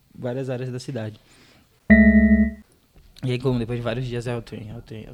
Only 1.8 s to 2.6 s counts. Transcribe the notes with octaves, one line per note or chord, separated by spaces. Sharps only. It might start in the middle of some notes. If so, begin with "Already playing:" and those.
C#2 G#3 A3 E5 A#6 B6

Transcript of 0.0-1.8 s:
várias áreas da cidade.